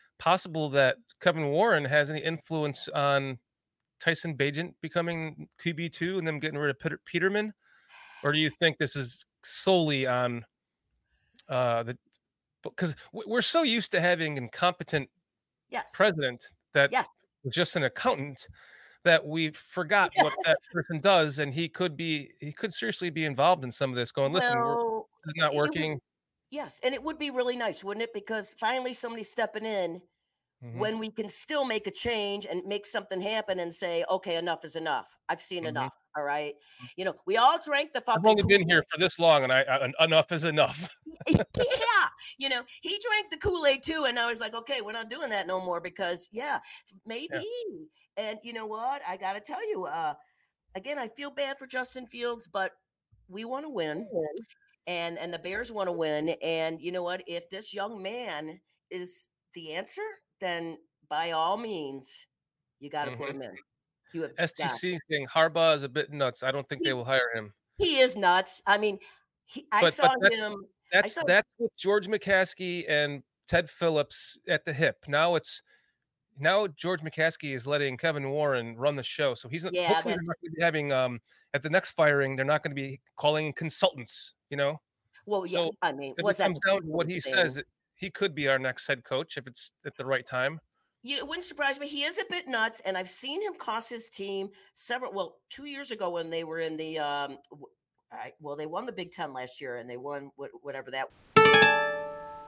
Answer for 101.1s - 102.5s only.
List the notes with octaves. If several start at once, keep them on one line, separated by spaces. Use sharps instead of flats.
A4
D5
G#5
A5